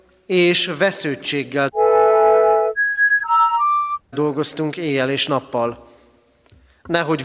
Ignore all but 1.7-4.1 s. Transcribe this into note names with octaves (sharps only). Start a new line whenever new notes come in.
A4 B4 E5 G#5
G#6
A#5 E6
D6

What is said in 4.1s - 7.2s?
dolgoztunk éjjel és nappal, nehogy